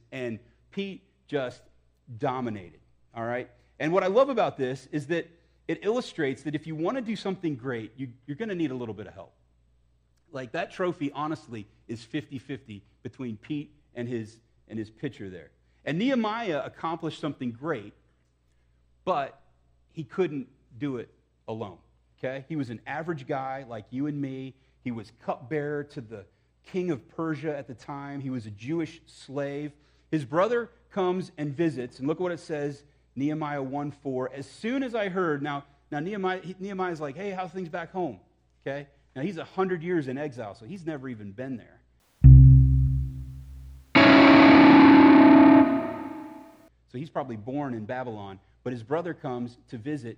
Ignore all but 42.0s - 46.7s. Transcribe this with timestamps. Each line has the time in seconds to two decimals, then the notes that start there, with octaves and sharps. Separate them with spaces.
42.24 C2
43.96 C#4 D#4 E4 C#5